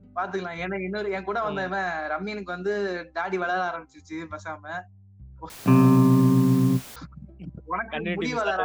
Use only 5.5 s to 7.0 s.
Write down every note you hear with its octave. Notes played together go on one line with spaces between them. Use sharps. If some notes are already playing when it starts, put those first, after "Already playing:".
B1 C3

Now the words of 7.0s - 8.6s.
உனக்கு முடி வளர.